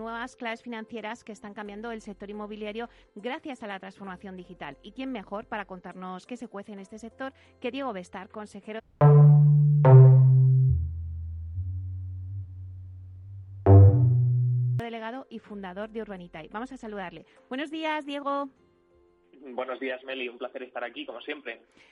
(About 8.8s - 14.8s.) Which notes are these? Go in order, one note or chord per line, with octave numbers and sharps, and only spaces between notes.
D3
C3
E2
F#2
G2
F#2
G2
F#2
G2
G2
B2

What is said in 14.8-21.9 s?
delegado y fundador de Urbanitae? Vamos a saludarle. Buenos días, Diego. Buenos días, Meli. Un placer estar aquí, como siempre.